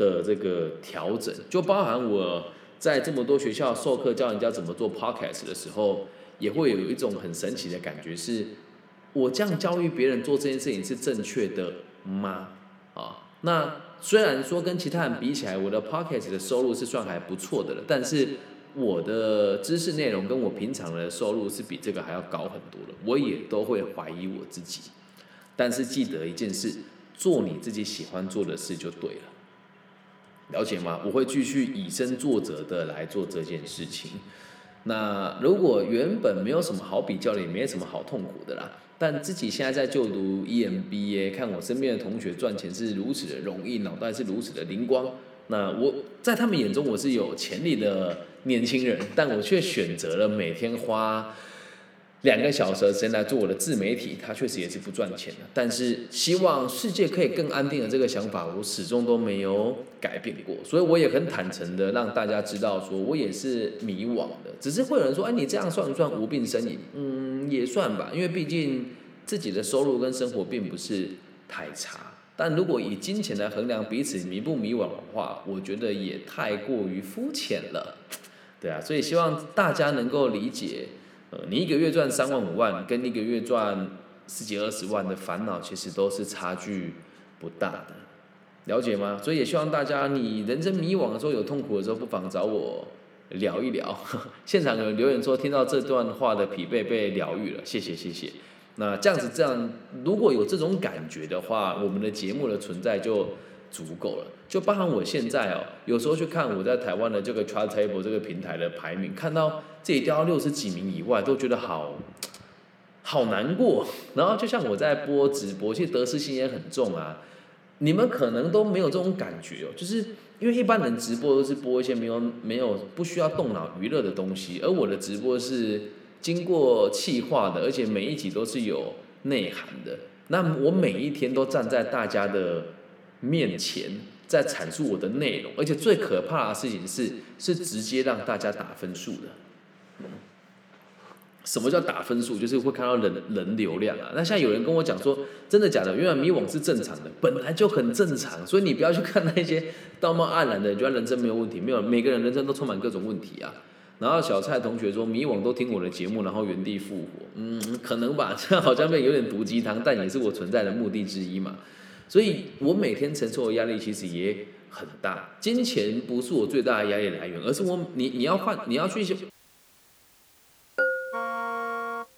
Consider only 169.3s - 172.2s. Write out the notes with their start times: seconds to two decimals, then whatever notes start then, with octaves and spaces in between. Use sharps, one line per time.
170.78 C5
171.13 A#3 A#4 C#6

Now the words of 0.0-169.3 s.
的这个调整，就包含我 在这么多学校授课教人家怎么做 podcast 的时候，也会有一种很神奇的感觉：是我这样教育别人做这件事情是正确的吗？啊，那。虽然说跟其他人比起来，我的 podcast 的收入是算还不错的了，但是 我的知识内容跟我平常的收入是比这个还要高很多的，我也都会怀疑我自己。但是记得一件事，做你自己喜欢做的事就对了，了解吗？我会继续以身作则的来做这件事情。那如果原本没有什么好比较的，也没什么好痛苦的啦。但自己现在在就读 EMBA，看我身边的同学赚钱是如此的容易，脑袋是如此的灵光。那我在他们眼中我是有潜力的年轻人，但我却选择了每天花。两个小时的时间来做我的自媒体，它确实也是不赚钱的。但是希望世界可以更安定的这个想法，我始终都没有改变过。所以我也很坦诚的让大家知道，说我也是迷惘的。只是会有人说，哎，你这样算不算无病呻吟？嗯，也算吧，因为毕竟自己的收入跟生活并不是太差。但如果以金钱来衡量彼此迷不迷惘的话，我觉得也太过于肤浅了。对啊，所以希望大家能够理解。呃，你一个月赚三万五万，跟一个月赚十几二十万的烦恼，其实都是差距不大的，了解吗？所以也希望大家，你人生迷惘的时候，有痛苦的时候，不妨找我聊一聊。现场有留言说，听到这段话的疲惫被疗愈了，谢谢谢谢。那这样子这样，如果有这种感觉的话，我们的节目的存在就。足够了，就包含我现在哦，有时候去看我在台湾的这个 Chartable 这个平台的排名，看到自己掉到六十几名以外，都觉得好 好难过。然后就像我在播直播，其实得失心也很重啊。你们可能都没有这种感觉哦，就是因为一般人直播都是播一些没有没有不需要动脑娱乐的东西，而我的直播是经过气化的，而且每一集都是有内涵的。那我每一天都站在大家的。面前在阐述我的内容，而且最可怕的事情是，是直接让大家打分数的。什么叫打分数？就是会看到人人流量啊。那现在有人跟我讲说，真的假的？因为迷惘是正常的，本来就很正常，所以你不要去看那些道貌岸然的，觉得人生没有问题。没有，每个人人生都充满各种问题啊。然后小蔡同学说，迷惘都听我的节目，然后原地复活。嗯，可能吧，这好像被有点毒鸡汤，但也是我存在的目的之一嘛。所以我每天承受的压力其实也很大，金钱不是我最大的压力来源，而是我你你要换你要去